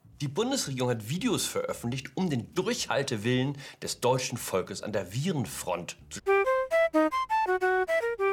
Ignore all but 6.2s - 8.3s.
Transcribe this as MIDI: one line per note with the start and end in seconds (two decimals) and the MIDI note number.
6.27 6.44 67
6.46 6.61 72
6.71 6.86 76
6.94 7.07 63
7.12 7.23 84
7.30 7.45 81
7.47 7.56 66
7.61 7.83 66
7.88 8.01 76
8.02 8.14 70
8.18 8.30 67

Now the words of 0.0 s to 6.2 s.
Die Bundesregierung hat Videos veröffentlicht, um den Durchhaltewillen des deutschen Volkes an der Virenfront zu